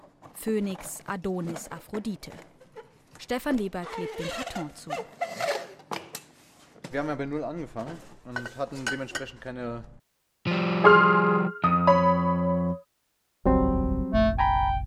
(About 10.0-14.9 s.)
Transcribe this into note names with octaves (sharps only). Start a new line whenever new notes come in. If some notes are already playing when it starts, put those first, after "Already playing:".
F3 G3
G#4 C6 F6
F2 D#6
C#5 B5
D#1 G#1 C#2 F#3 G3 C4
F1 A#1 A3
G5 G#5 A#5 B5